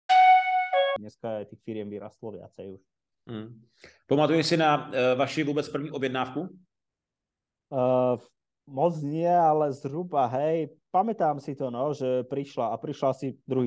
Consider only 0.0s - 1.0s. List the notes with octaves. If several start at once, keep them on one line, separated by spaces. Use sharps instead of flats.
F#5
C#5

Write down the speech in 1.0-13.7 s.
Dneska aj tých firiem vyrastlo viacej už. Hmm. Pamatuješ si na uh, vaši vôbec první objednávku? Uh, moc nie, ale zhruba, hej, pamätám si to, no, že prišla a prišla si druhý